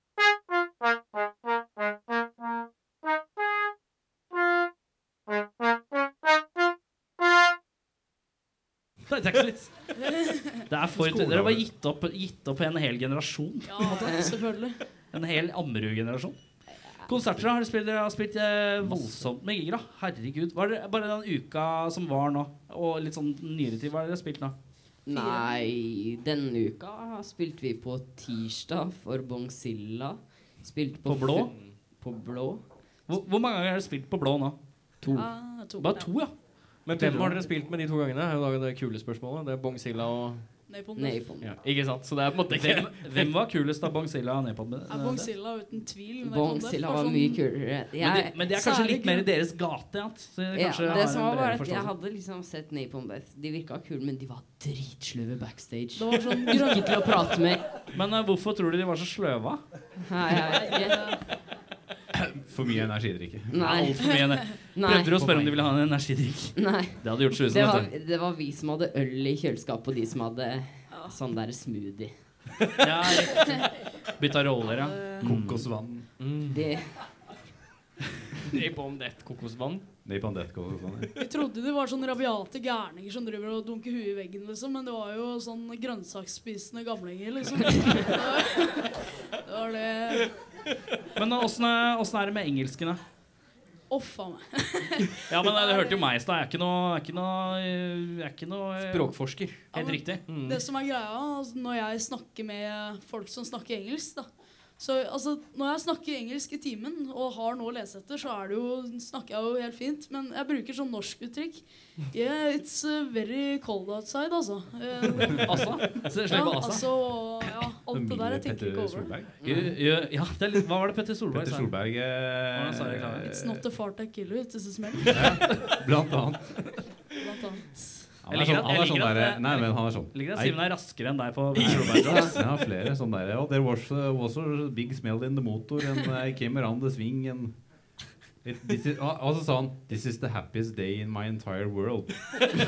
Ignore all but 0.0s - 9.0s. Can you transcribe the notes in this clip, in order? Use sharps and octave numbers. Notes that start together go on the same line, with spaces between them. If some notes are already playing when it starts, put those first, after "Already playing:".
G#4
F4
A#3
G#3
A#3
G#3
A#3
A#3
D#4
G#4
F4
G#3
A#3
C#4
D#4
F4
F4